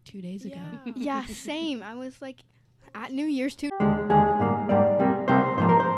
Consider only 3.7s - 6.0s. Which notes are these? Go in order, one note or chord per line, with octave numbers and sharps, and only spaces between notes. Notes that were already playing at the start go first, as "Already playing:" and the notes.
Already playing: G4
D#2 D3 G#3
D#2 D3 G#3 G#4
G#2 G3 A#3
G#2 G3 A#3 D5
C2 C3 G3 A#3
C2 C3 G3 A#3 C5
G#2 F3 A#3 C5
A#4
C5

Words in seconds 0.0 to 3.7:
two days ago. Yeah. Yeah, same. I was like at New Year's two